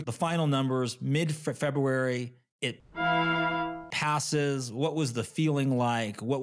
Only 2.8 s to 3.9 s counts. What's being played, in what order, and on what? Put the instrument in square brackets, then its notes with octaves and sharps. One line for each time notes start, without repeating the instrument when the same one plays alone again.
[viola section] E3 E4 F5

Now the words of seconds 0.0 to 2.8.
the final numbers mid February it